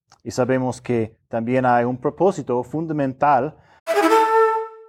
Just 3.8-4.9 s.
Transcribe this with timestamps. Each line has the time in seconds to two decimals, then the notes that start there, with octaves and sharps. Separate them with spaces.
3.87 E5
3.94 G#4
4.02 E4
4.09 A4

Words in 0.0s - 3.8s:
y sabemos que también hay un propósito fundamental,